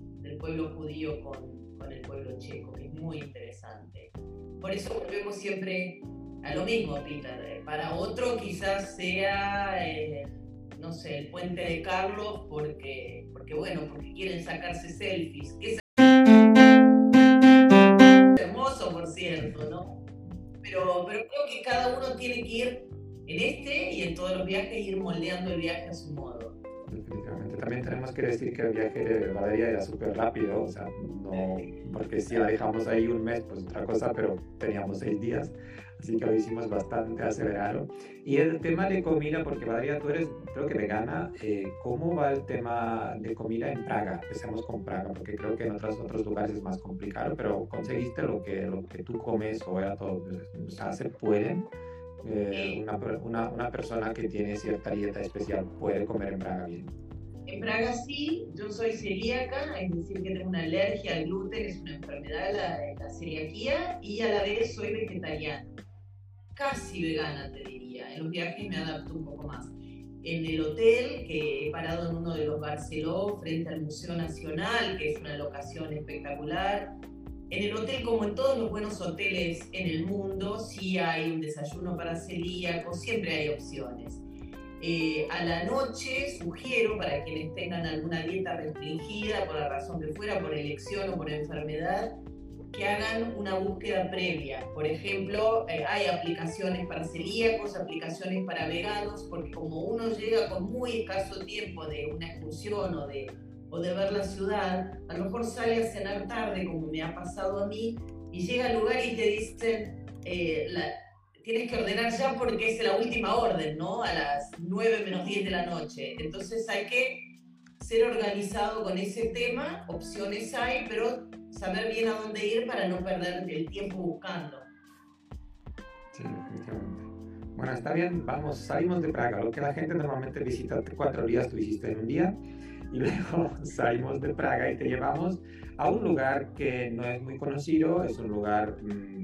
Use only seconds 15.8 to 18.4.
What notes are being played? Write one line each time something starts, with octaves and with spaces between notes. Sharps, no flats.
C4
A3
C4
C4
C4
G3
C4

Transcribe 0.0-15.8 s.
del pueblo judío con, con el pueblo checo, que es muy interesante. Por eso volvemos siempre a lo mismo, Peter. Para otro quizás sea, eh, no sé, el puente de Carlos, porque, porque bueno, porque quieren sacarse selfies, que es